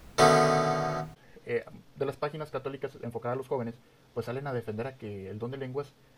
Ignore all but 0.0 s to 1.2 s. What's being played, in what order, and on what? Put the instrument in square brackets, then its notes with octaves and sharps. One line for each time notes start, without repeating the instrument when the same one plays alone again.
[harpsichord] B2 D3 D#3 A3 C#4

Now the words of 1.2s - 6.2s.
eh, de las páginas católicas enfocadas a los jóvenes, pues salen a defender a que el don de lenguas,